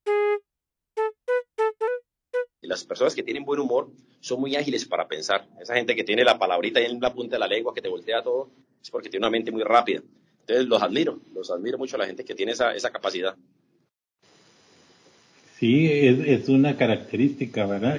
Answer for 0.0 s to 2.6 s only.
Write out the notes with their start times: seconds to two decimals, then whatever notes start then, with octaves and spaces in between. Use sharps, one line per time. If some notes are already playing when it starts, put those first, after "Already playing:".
0.06 G#4
0.97 A4
1.28 B4
1.58 A4
1.81 A4
1.88 B4
2.34 B4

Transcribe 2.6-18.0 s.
las personas que tienen buen humor son muy ágiles para pensar. Esa gente que tiene la palabrita en la punta de la lengua, que te voltea todo, es porque tiene una mente muy rápida. Entonces los admiro, los admiro mucho a la gente que tiene esa, esa capacidad. Sí, es, una característica, ¿verdad?